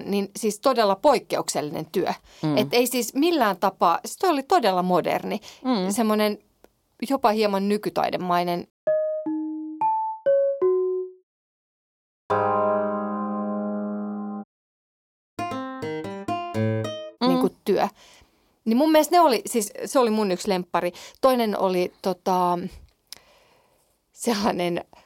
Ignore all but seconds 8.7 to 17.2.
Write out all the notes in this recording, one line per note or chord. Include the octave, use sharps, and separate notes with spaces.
D#5
D#4
A5
C#5
F#4
G#2 G3 G#3
F4
C4
D#3
G3
F4
A2
D#5